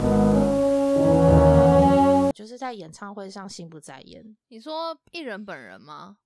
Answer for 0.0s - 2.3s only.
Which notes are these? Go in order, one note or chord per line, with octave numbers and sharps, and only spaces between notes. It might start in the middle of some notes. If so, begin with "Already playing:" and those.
Already playing: G#1 G#2 B3
C#4
D#3
E2 E3
D#2 D#3
E2
E2
F#2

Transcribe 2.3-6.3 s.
就是在演唱会上心不在焉。你说艺人本人吗？